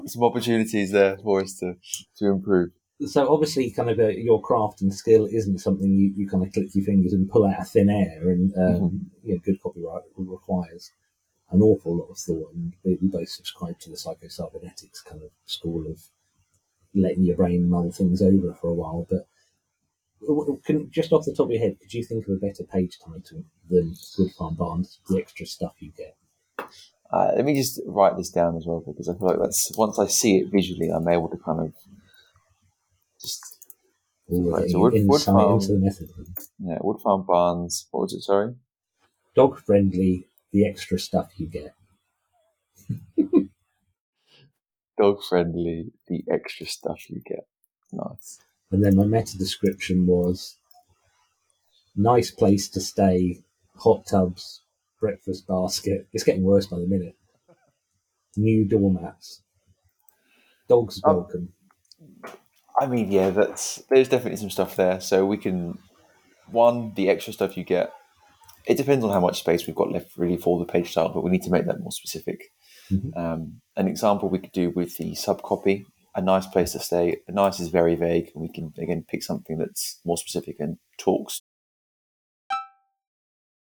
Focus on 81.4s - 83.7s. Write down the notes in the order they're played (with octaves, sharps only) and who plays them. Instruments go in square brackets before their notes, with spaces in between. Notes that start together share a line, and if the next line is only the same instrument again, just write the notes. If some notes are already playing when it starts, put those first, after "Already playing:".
[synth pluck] G5 E6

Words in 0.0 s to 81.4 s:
some opportunities there for us to, to improve. So obviously, kind of uh your craft and skill isn't something you, you kind of click your fingers and pull out of thin air. And um, Mhm. you know, good copyright requires an awful lot of thought. And we, both subscribe to the psycho-cybernetics kind of school of letting your brain mull things over for a while. But can, just off the top of your head, could you think of a better page title than Wood Farm Barns? The extra stuff you get. Uh, let me just write this down as well because I feel like that's once I see it visually, I'm able to kind of just right, so Wood- Wood Farm- into the method. yeah. Wood Farm Barns. What was it? Sorry. Dog friendly, the extra stuff you get. Dog friendly. The extra stuff you get. Nice. And then my meta description was nice place to stay, hot tubs, breakfast basket. It's getting worse by the minute. New doormats. Dogs Oh. welcome. I mean, yeah, that's there's definitely some stuff there. So we can one the extra stuff you get. It depends on how much space we've got left really for the page style, but we need to make that more specific. Mhm. Um, an example we could do with the subcopy, a nice place to stay. Nice is very vague, and we can again pick something that's more specific and talks